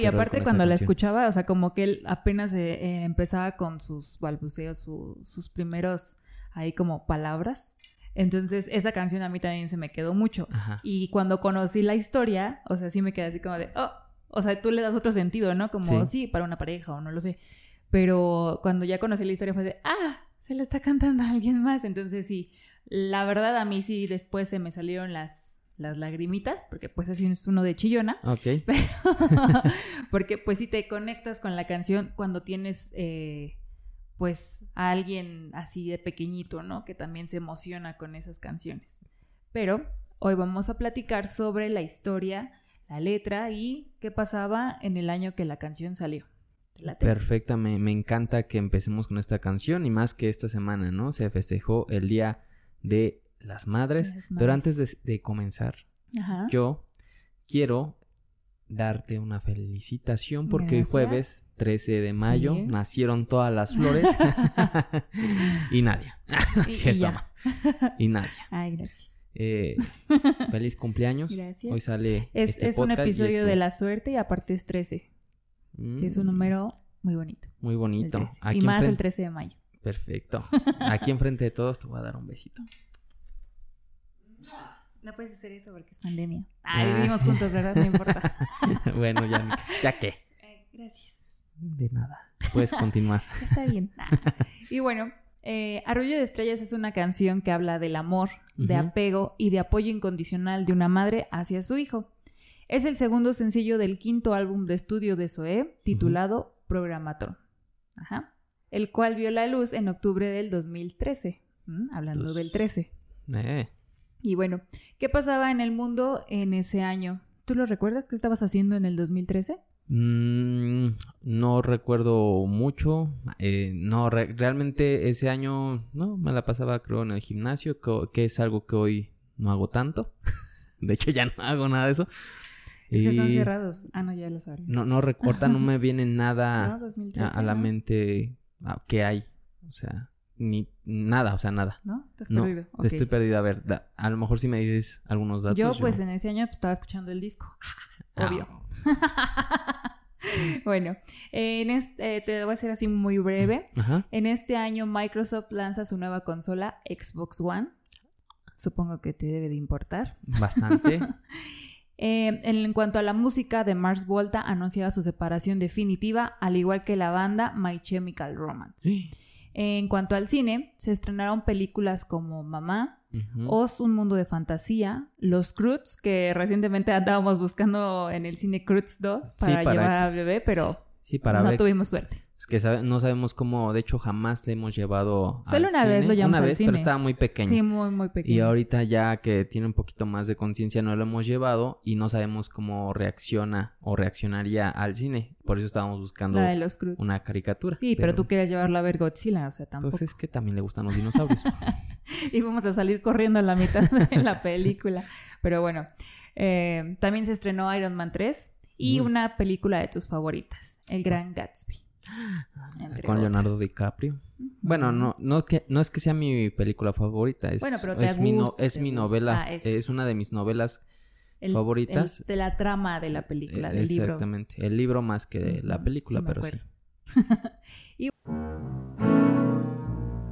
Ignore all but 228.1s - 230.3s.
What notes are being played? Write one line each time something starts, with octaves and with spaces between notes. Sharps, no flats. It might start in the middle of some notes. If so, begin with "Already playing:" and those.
D#2
C2
B2 D#3 E3 A3 B3 C#4
D#3
A#1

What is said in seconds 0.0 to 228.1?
y aparte cuando la escuchaba, o sea, como que él apenas eh, eh, empezaba con sus balbuceos, su- sus primeros ahí como palabras. Entonces, esa canción a mí también se me quedó mucho. Ajá. Y cuando conocí la historia, o sea, sí me quedé así como de, oh, o sea, tú le das otro sentido, ¿no? Como, Sí. sí, para una pareja o no lo sé. Pero cuando ya conocí la historia fue de, ah, se le está cantando a alguien más. Entonces, sí, la verdad a mí sí después se me salieron las, las lagrimitas, porque pues así es uno de chillona. Ok. Porque pues si te conectas con la canción cuando tienes eh, pues a alguien así de pequeñito, ¿no? Que también se emociona con esas canciones. Pero hoy vamos a platicar sobre la historia, la letra y qué pasaba en el año que la canción salió. Perfecta, me, me encanta que empecemos con esta canción y más que esta semana, ¿no? Se festejó el Día de las Madres. Pero antes de, de comenzar, Ajá. yo quiero darte una felicitación porque hoy jueves 13 de mayo Sí. nacieron todas las flores y Nadia. Y- y Cierto, ma. y Nadia. Ay, gracias. Eh, feliz cumpleaños. Gracias. Hoy sale Es, este es un podcast y episodio de la suerte y aparte es 13, que es un Mm, número muy bonito. muy bonito. 13. Aquí Y más el 13 de mayo. Perfecto. Aquí enfrente de todos te voy a dar un besito. No puedes hacer eso porque es pandemia. Ah, vivimos sí. juntos, ¿verdad? No importa. bueno, ya, ya qué. Ay, gracias. De nada. Puedes continuar. Está bien. Y bueno, eh, Arroyo de Estrellas es una canción que habla del amor, de apego y de apoyo incondicional de una madre hacia su hijo. Es el segundo sencillo del quinto álbum de estudio de Zoé, titulado Programaton. Ajá. El cual vio la luz en octubre del 2013. ¿Mm? Hablando Dos. del 13. Eh, Y bueno, ¿qué pasaba en el mundo en ese año? ¿Tú lo recuerdas? ¿Qué estabas haciendo en el 2013? Mm, no recuerdo mucho. eh, no, re- realmente ese año no me la pasaba creo en el gimnasio, que, que es algo que hoy no hago tanto. de hecho ya no hago nada de eso. Es que están cerrados. Ah, no, ya lo sabía. No, no recuerda, no me viene nada No, 2013, a, a la ¿no? mente ah, que hay. O sea, ni nada, o sea, nada. ¿No? ¿Te has No, perdido? Estoy perdido. A ver, da- a lo mejor si me dices algunos datos. Yo, pues, en ese año pues, estaba escuchando el disco. Ah, obvio. bueno, en este, eh, te voy a hacer así muy breve. Ajá. En este año, Microsoft lanza su nueva consola, Xbox One. Supongo que te debe de importar. Bastante. Eh, en cuanto a la música, de Mars Volta anunciaba su separación definitiva, al igual que la banda My Chemical Romance. Sí. En cuanto al cine, se estrenaron películas como Mamá, Ujú. Oz, un mundo de fantasía, Los Croods, que recientemente andábamos buscando en el cine Croods 2 Sí, para, para llevar que- al bebé, pero Sí, para no ver. tuvimos suerte. Es que sabe- no sabemos cómo, de hecho jamás le hemos llevado Solo al una vez lo llevamos Una al vez, cine. pero estaba muy pequeño. Sí, muy, muy pequeño. Y ahorita ya que tiene un poquito más de conciencia no lo hemos llevado y no sabemos cómo reacciona o reaccionaría al cine. Por eso estábamos buscando La de los Croods. una caricatura. Sí, pero, tú querías llevarlo a ver Godzilla, o sea, tampoco. Pues es que también le gustan los dinosaurios. Y vamos a salir corriendo a la mitad de la película. Pero bueno, eh, también se estrenó Iron Man 3 y Mm. una película de tus favoritas, El Gran Gatsby. Entre Con Leonardo. DiCaprio. Bueno, no, no, que, no es que sea mi película favorita. Es, Bueno, pero mi, no- es mi novela. Ah, es- es. una de mis novelas El- favoritas. el- de la trama de la película, Eh, del libro. Exactamente. El libro más que la película, sí pero sí. Y